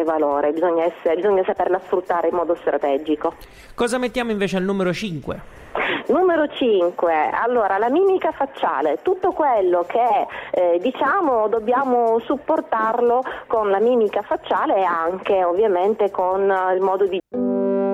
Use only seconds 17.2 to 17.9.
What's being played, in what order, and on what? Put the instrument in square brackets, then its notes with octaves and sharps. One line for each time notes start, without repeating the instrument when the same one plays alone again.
[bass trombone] G3 [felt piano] B3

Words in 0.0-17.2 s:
valore, bisogna, essere- bisogna saperla sfruttare in modo strategico. Cosa mettiamo invece al numero 5? Numero 5, allora la mimica facciale, tutto quello che eh, diciamo dobbiamo supportarlo con la mimica facciale e anche ovviamente con eh, il modo di